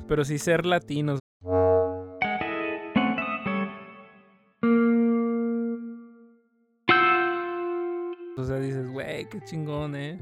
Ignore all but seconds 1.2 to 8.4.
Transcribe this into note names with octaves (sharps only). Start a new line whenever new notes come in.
F#2
G#3 F#5
E4 G#4 A4 D#5 E5
A3 C4 C#4 F#5
E5 D#6
G3 A4 C#5
A#3
F4 F#5 E6 G6